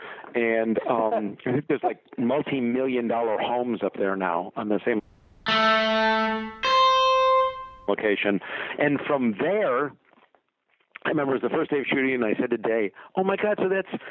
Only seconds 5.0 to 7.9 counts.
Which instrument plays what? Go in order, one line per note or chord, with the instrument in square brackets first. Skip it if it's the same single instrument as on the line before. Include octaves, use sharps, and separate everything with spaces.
[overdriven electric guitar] A3
C5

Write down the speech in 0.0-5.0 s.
And um, I think there's like multi-million dollar homes up there now on the same